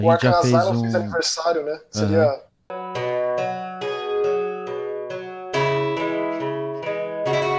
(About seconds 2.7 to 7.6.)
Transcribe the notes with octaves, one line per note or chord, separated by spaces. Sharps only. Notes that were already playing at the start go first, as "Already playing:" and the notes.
Already playing: F#3 B4
B2
F#3
B2 G#4
F#3
B2
F#3
C#3 E4
E3 G#3
C#3
E3 G#3
C#3 F#4
E4
F#4